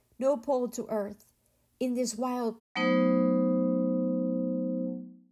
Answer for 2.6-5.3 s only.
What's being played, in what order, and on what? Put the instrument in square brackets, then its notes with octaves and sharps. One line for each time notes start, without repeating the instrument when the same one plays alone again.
[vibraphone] F#3 A3 B3 D#4 C5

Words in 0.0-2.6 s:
no pole to earth, in this wild